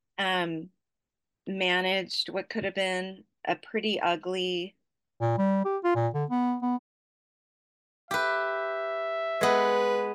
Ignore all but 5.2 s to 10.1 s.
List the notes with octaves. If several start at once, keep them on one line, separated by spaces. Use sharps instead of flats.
A#2
G3
G4
F4
A#2
D3
B3
B3
G4 B4 E5
G#3 B3 B4